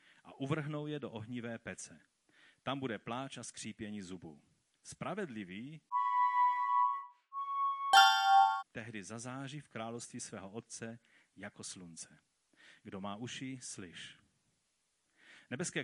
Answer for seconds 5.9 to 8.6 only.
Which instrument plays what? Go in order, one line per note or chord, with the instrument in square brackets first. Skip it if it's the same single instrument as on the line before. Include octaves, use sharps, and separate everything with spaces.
[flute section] B5 C#6
C#6
[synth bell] G5 A5 F6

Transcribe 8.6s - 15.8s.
tehdy zazáří v království svého otce jako slunce. Kdo má uši, slyš. Nebeské